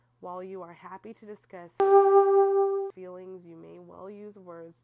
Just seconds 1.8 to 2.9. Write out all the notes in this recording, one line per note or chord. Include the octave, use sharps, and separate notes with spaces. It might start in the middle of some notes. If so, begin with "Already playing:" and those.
Already playing: G4